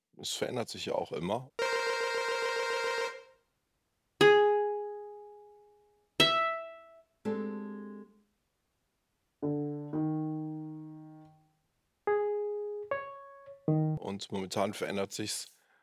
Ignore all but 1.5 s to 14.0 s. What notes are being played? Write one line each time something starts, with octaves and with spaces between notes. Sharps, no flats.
A#4 C5
G#4
E5
G#3 C4 D4 G4 A4
D3
D#3
G#4
C#5
D#3